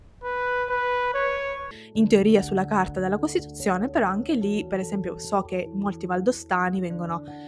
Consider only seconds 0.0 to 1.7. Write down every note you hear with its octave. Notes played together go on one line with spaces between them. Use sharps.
B4
B4
C#5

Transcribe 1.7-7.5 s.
in teoria sulla carta dalla Costituzione, però anche lì, per esempio, so che molti valdostani vengono